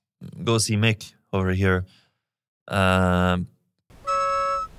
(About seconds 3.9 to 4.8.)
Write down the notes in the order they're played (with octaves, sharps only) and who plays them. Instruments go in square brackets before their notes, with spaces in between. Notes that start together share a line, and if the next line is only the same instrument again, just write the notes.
[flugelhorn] C#5 [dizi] E6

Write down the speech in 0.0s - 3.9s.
go see Mick over here. Um,